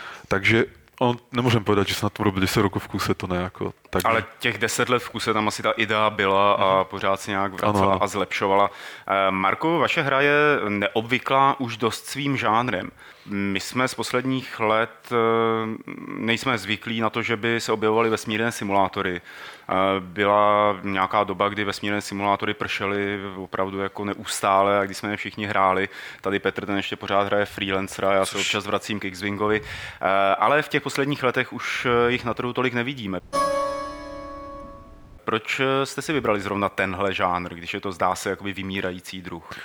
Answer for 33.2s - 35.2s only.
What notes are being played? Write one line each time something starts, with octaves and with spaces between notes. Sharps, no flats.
C#4 D4 E4 G#4 C#5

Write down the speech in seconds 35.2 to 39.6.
Proč jste si vybrali zrovna tenhle žánr, když je to zdá se jakoby vymírající druh?